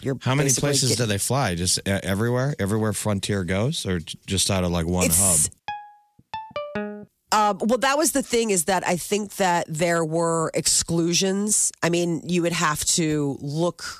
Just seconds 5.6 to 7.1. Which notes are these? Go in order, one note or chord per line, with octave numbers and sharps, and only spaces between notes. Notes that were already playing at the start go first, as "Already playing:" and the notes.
G#5
A5
D5
G#3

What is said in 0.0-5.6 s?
You're How many places getting- do they fly? Just uh, everywhere, everywhere Frontier goes, or just out of like one hub?